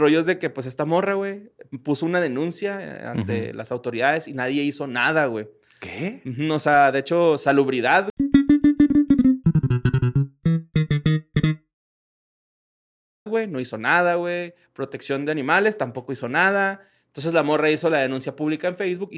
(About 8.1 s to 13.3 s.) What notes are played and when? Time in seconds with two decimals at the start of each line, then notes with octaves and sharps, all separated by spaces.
8.20 C#4
8.34 C#4
8.49 D4
8.64 D4
8.80 D4
8.90 C#4
8.95 D4
9.10 C#4
9.19 B3
9.24 C4
9.46 E3
9.55 D#3
9.63 C3
9.70 B2
9.85 B2
9.94 C3
10.02 B2
10.15 C#3
10.45 E3
10.76 D#3
10.91 D3
11.06 D#3
11.36 D3
11.43 D#3